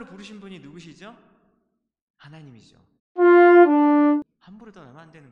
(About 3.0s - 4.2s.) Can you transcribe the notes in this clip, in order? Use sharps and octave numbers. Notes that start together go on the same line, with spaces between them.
F4
D4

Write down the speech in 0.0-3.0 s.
부르신 분이 누구시죠? 하나님이죠.